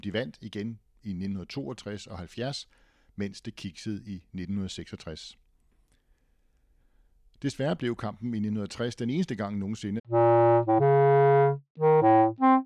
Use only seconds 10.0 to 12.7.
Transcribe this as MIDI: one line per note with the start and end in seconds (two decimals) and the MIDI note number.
10.07 10.58 46
10.67 10.79 45
10.80 11.52 49
11.79 11.99 51
12.02 12.25 45
12.40 12.55 60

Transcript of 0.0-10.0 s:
de vandt igen i 1962 og 70, mens det kiksede i 1966. Desværre blev kampen i 1960 den eneste gang nogensinde,